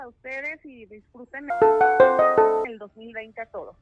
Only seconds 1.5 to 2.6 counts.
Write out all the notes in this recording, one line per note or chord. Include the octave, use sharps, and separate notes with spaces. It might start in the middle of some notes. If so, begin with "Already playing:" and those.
Already playing: F5
A4
F#5
C5
D#5
A4